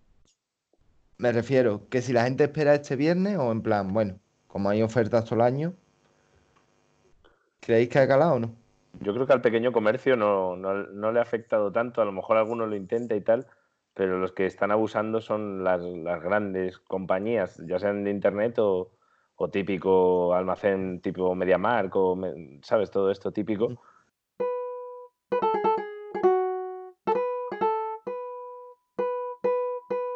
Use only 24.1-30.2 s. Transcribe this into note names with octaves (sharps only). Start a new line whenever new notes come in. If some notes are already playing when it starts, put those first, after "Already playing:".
B4
B4
A4
G#4
A4
G#4
G#4
F#4
A4
B4
G#4
A4
B4
B4
B4
B4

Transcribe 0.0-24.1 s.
Me refiero que si la gente espera este viernes o en plan, bueno, como hay ofertas todo el año, ¿creéis que ha calado o no? Yo creo que al pequeño comercio no, no, no le ha afectado tanto, a lo mejor alguno lo intenta y tal, pero los que están abusando son las, las grandes compañías, ya sean de internet o, o típico almacén tipo MediaMark o, ¿sabes? Todo esto típico